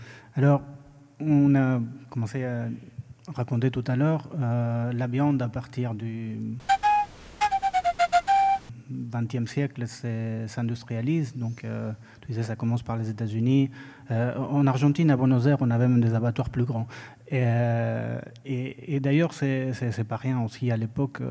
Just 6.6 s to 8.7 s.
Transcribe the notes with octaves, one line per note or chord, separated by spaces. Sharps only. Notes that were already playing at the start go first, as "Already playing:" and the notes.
G5
G#5
G#5
G5
G5
F#5
F5
F5
F5
G5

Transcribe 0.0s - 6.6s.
Alors, on a commencé à raconter tout à l'heure, euh, la viande à partir du